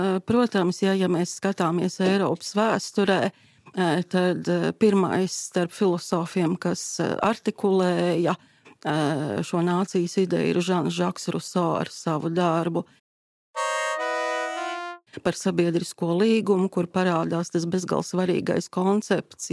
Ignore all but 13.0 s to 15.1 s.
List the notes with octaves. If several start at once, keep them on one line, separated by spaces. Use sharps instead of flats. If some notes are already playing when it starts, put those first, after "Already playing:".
C5 C#5 D#5 A#5
E4 B4 F#5
F4